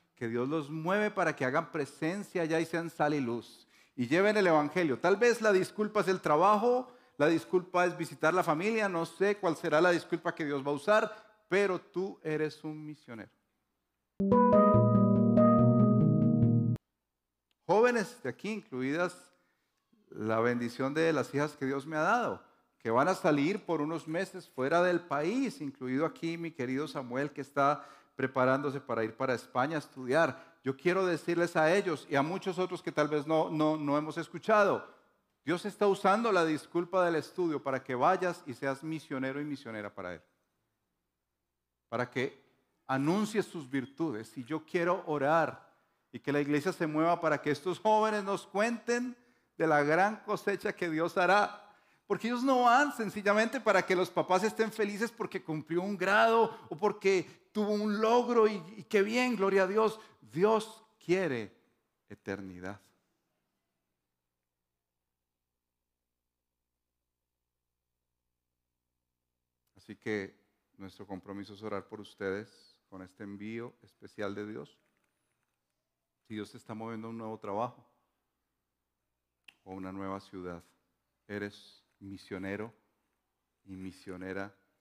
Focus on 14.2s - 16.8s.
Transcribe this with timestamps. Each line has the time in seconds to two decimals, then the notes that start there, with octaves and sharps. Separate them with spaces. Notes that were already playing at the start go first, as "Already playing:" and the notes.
Already playing: G3
14.32 A#3 B4
14.53 G#3 D#5
14.74 A#2
14.95 G3
15.16 A#3
15.37 A#3 D#5
15.59 B2
15.79 G#3
16.01 D#3
16.22 A#3
16.42 A#2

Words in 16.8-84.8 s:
Jóvenes de aquí, incluidas la bendición de las hijas que Dios me ha dado, que van a salir por unos meses fuera del país, incluido aquí mi querido Samuel que está preparándose para ir para España a estudiar. Yo quiero decirles a ellos y a muchos otros que tal vez no, no, no hemos escuchado, Dios está usando la disculpa del estudio para que vayas y seas misionero y misionera para Él. Para que anuncies sus virtudes. Y yo quiero orar y que la iglesia se mueva para que estos jóvenes nos cuenten de la gran cosecha que Dios hará. Porque ellos no van sencillamente para que los papás estén felices porque cumplió un grado o porque tuvo un logro y, qué bien, gloria a Dios. Dios quiere eternidad. Así que nuestro compromiso es orar por ustedes con este envío especial de Dios. Si Dios está moviendo un nuevo trabajo o una nueva ciudad, eres misionero y misionera